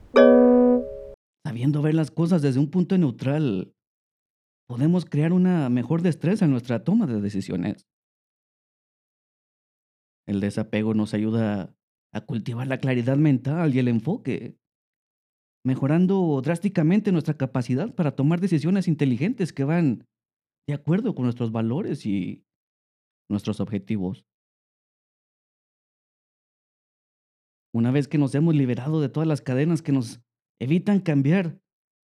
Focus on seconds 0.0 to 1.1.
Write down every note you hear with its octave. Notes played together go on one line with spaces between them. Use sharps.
B3 G#4 C#5 D#5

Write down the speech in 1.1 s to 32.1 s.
sabiendo ver las cosas desde un punto neutral, podemos crear una mejor destreza en nuestra toma de decisiones. El desapego nos ayuda a cultivar la claridad mental y el enfoque, mejorando drásticamente nuestra capacidad para tomar decisiones inteligentes que van de acuerdo con nuestros valores y nuestros objetivos. Una vez que nos hemos liberado de todas las cadenas que nos evitan cambiar